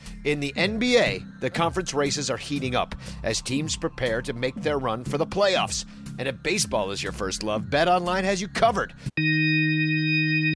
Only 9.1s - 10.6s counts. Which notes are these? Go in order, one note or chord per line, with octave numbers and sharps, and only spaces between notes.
D#3 D#4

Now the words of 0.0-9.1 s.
In the NBA, the conference races are heating up as teams prepare to make their run for the playoffs. And if baseball is your first love, BetOnline has you covered.